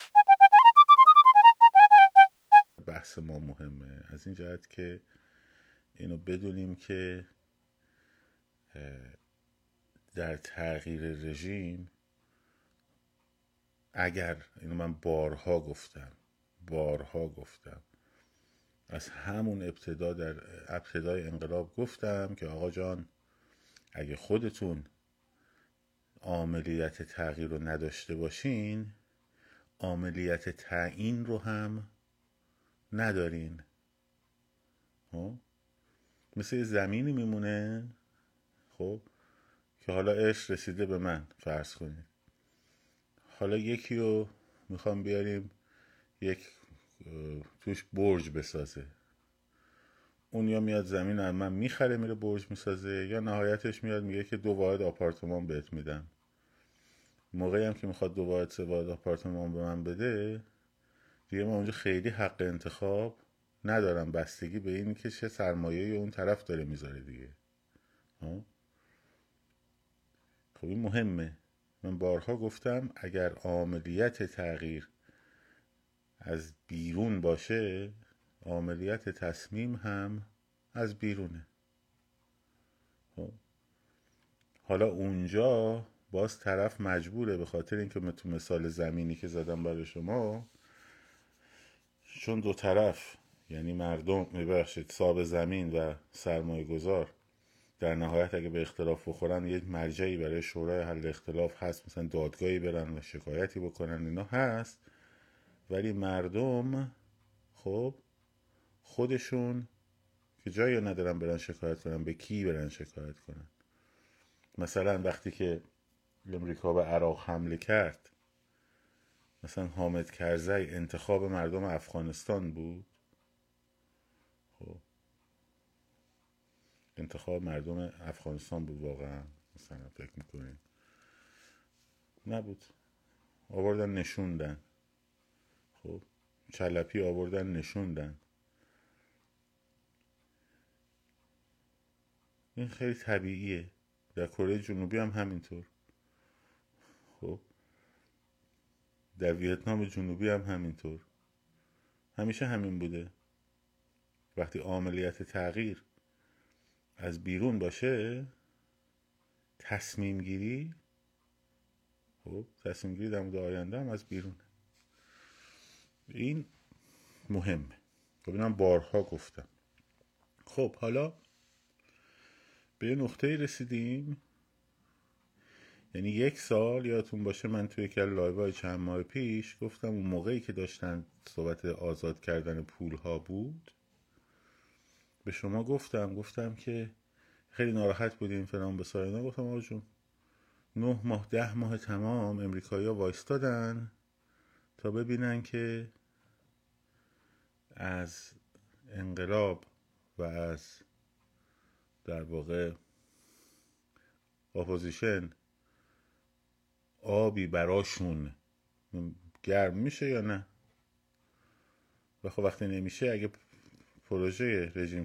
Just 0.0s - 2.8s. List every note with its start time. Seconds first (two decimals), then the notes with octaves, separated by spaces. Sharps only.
0.15 G#5
0.28 G5
0.40 G5
0.53 G#5
0.59 C6
0.64 A#5
0.76 D6
0.89 D6
0.98 C6
1.06 D#6
1.16 D6
1.25 C6
1.35 G#5
1.43 A#5
1.61 A#5
1.75 G5
1.80 G#5
1.91 G#5
1.98 G5
2.16 G5
2.52 G#5